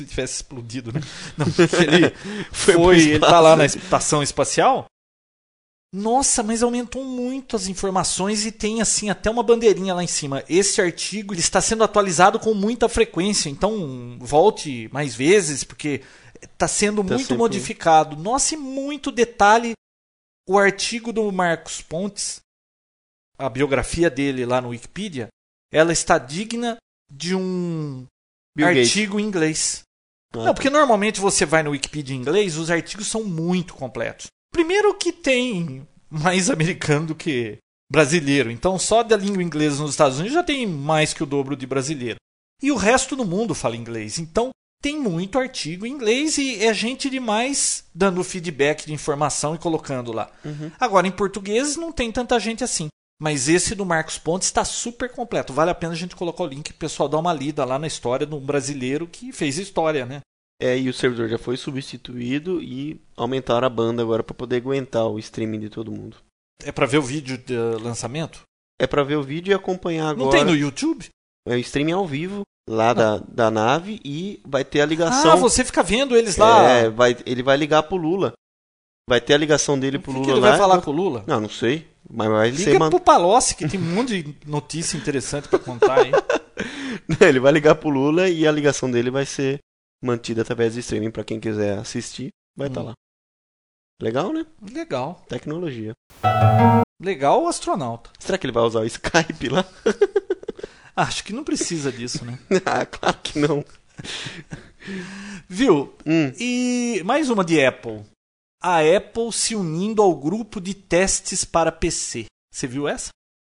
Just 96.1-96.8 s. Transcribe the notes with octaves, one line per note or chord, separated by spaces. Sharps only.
A2 E5 F#5
A2
A#3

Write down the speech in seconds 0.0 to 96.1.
ele tivesse explodido, né? Não, ele Foi foi, ele tá lá na estação espacial. Nossa, mas aumentou muito as informações e tem assim até uma bandeirinha lá em cima. Esse artigo ele está sendo atualizado com muita frequência, então volte mais vezes porque está sendo Tá muito sempre- modificado. Nossa, e muito detalhe. O artigo do Marcos Pontes, a biografia dele lá no Wikipedia, ela está digna de um Bill Gates. artigo em inglês. Ah, Não, porque normalmente você vai no Wikipedia em inglês, os artigos são muito completos. Primeiro que tem mais americano do que brasileiro, então só da língua inglesa nos Estados Unidos já tem mais que o dobro de brasileiro. E o resto do mundo fala inglês, então tem muito artigo em inglês e é gente demais dando feedback de informação e colocando lá. Uhum. Agora, em português não tem tanta gente assim. Mas esse do Marcos Pontes está super completo. Vale a pena a gente colocar o link o pessoal dar uma lida lá na história de um brasileiro que fez história, né? É, e o servidor já foi substituído e aumentaram a banda agora para poder aguentar o streaming de todo mundo. É para ver o vídeo do lançamento? É para ver o vídeo e acompanhar agora. Não tem no YouTube? É o streaming ao vivo lá da, da nave e vai ter a ligação. Ah, você fica vendo eles lá. É, vai, ele vai ligar pro Lula. Vai ter a ligação dele pro que, Lula que ele lá. vai falar com o Lula? Não, não sei. Mas vai ser Liga man... pro Palocci, que tem um monte de notícia interessante para contar aí. ele vai ligar pro Lula e a ligação dele vai ser mantida através do streaming para quem quiser assistir, vai estar Hum. lá. Legal, né? Legal. Tecnologia.